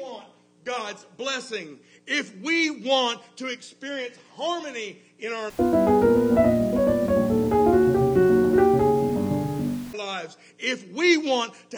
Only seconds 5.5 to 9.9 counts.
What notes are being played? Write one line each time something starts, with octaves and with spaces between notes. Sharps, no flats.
B3 F4
G3 E4
B3 G#4
A#2 A#4
B3
A#1
E5
A#2 D#5
G3
B3 C#5
A#2 D5
G3
C#5
A#1
D#2 A4
D#2
G#4
D#2
F4
D#2 F#4
C#3
G4
C#3
F#3 F#4
D#2
D#2
F#4
D#2 G4
C#3
G#4
D#2
G1
G2
D3
D3
G1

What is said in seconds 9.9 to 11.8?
lives, if we want to